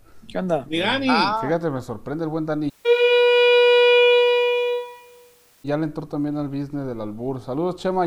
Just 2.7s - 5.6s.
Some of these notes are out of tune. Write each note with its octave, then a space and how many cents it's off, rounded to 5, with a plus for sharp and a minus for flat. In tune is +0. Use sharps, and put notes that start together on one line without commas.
B4 -30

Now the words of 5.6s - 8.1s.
Ya le entró también al business del albur. Saludos, Chema.